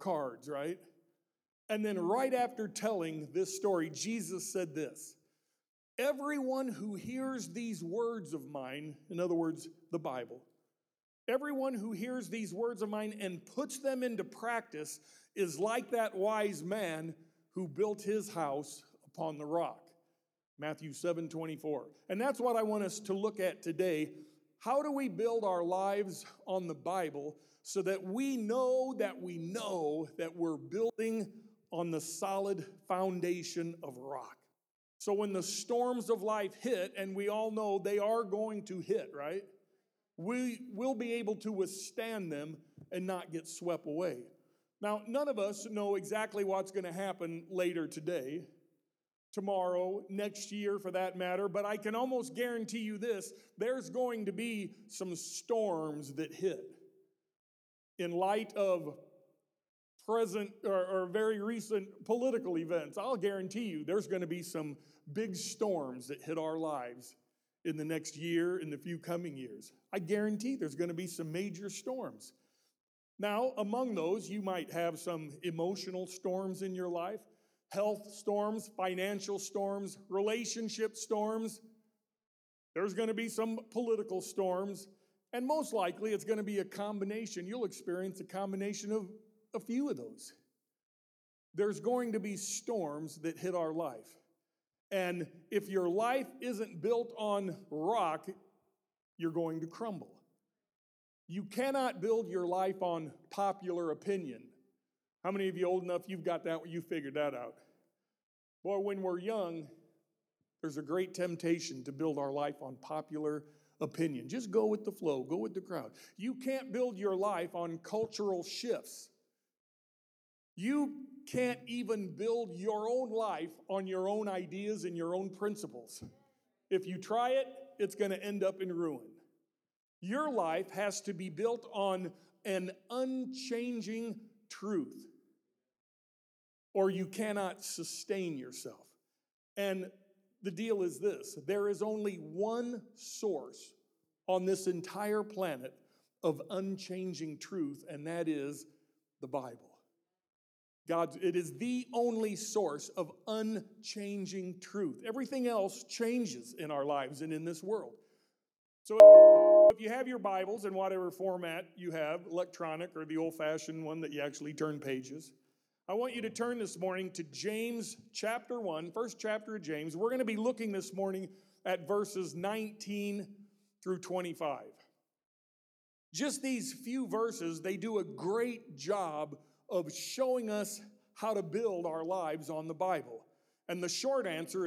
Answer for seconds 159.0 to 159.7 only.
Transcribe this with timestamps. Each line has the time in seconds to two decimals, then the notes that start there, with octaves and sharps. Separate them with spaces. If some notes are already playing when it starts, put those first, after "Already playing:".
Already playing: G#3 D#4 B4
159.14 F4
159.35 G#3